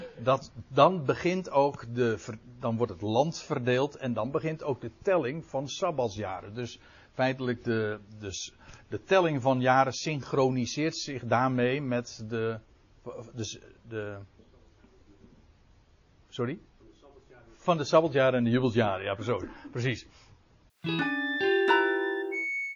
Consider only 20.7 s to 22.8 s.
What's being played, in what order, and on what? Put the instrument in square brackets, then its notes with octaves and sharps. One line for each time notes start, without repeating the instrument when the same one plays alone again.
[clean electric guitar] E3 E4 G#4
[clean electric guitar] C#4 G#5 [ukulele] D4 [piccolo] A6
[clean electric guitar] F4 G4
[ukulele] E4 B4 A#5
[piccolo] C#7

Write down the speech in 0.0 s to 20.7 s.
dat, dan begint ook de, dan wordt het land verdeeld en dan begint ook de telling van Sabbatsjaren. Dus feitelijk de, dus de telling van jaren synchroniseert zich daarmee met de, dus de sorry? Van de Sabbatjaren en de Jubelsjaren, ja precies.